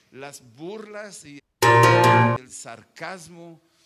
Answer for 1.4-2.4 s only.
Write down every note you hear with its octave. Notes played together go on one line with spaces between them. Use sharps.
A#2
F3
A#2